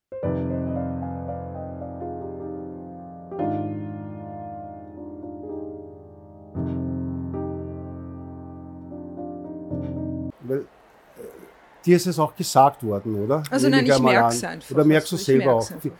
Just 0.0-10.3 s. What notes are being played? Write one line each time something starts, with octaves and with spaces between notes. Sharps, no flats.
C5
F2 C3 D#3 B4 D5
C5 D#5
D#5
D5 F5
F5 G#5
D5 F5
D#5 G5
D5 F5
F4 G#4
D#4 G4
D#4 G4
G4
G#2 D#3 D4 F4
D4 F4
D4 F4
G#4
D#4 G4
F2 C3 D#3
D#4 G4
D4 F4
D4 F4
D#4
F2 C3 D#3 D4
D#4